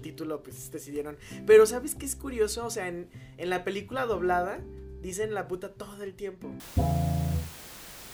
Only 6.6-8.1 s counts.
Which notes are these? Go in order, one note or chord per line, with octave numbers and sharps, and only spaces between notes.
E2 C#3 E3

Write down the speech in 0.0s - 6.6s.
título, pues, decidieron. Pero, ¿sabes qué es curioso? O sea, en, en la película doblada dicen La Puta todo el tiempo.